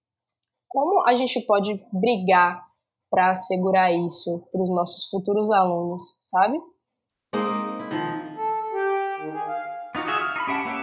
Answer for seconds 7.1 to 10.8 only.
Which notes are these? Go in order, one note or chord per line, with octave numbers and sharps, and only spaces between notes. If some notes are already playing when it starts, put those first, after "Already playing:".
G#3 A#3 C4 D#4
E4
D#3 F3
A4
G4
D#3
G#4
F5
B3 D#4 F4 F#4
F4 F#4 G#4 E5
F6
D#4 B5
C#4 G4 E5 F#5 A5
A#3 C#4 G4 B4 E5